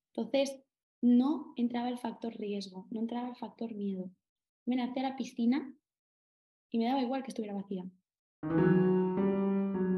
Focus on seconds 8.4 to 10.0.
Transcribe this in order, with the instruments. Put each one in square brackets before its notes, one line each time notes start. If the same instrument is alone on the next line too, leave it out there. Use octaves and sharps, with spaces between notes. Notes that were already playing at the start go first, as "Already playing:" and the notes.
[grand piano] D#3
E3
F#3
G3
F#3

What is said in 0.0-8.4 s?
Entonces, no entraba el factor riesgo, no entraba el factor miedo. Me nací a la piscina y me daba igual que estuviera vacía.